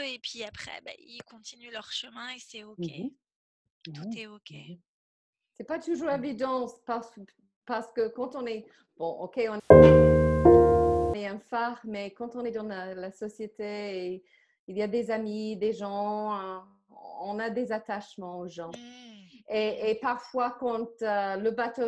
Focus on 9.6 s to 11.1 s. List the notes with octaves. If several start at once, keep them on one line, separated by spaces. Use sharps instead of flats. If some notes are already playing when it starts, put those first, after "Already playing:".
D#2 D#3 A#3 G4 C5
F4 A#4